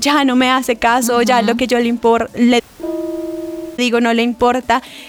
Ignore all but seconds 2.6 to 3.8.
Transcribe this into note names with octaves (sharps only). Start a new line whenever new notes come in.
E4 F4 D#5